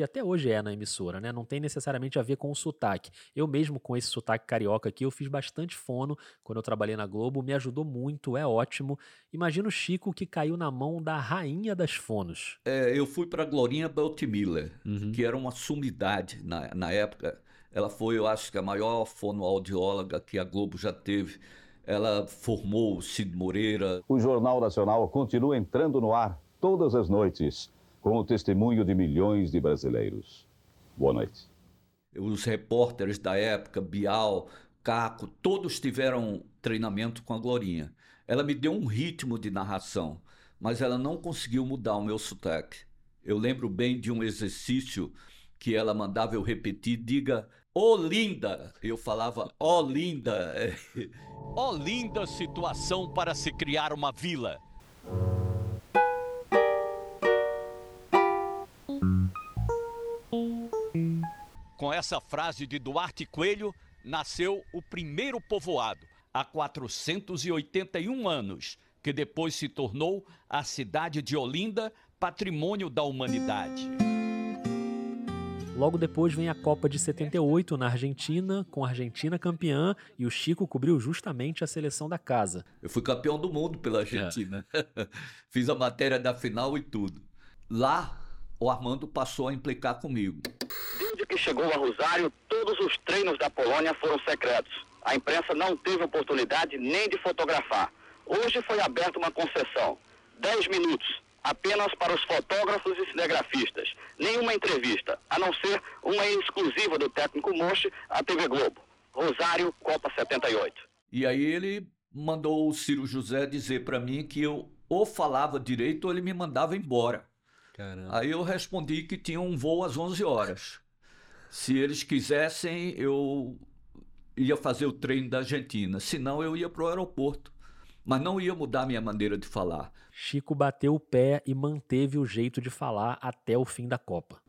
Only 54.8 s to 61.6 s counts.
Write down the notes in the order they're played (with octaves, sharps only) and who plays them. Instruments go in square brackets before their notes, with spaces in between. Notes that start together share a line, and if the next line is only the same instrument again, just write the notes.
[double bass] F#2 A2
[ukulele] B4 G#5
G4 G#4 A#4 D5
F#4 A#4 D5
F4 G4 B5
[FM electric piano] C#4
F#2
D#6
A1
A#4
A#3
A4
E3
G#5